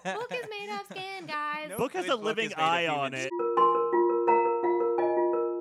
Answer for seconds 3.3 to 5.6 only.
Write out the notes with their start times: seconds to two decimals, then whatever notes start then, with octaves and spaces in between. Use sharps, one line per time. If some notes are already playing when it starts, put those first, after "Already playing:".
Already playing: F4
3.39 A#4
3.57 A#4 G#5 C6
3.75 A#4
3.93 F4
4.10 A#4
4.27 A#4 F5 A#5
4.45 A#4
4.63 F4 F5
4.80 A#4
4.98 F4 D#5 G#5
5.17 F4
5.33 A#4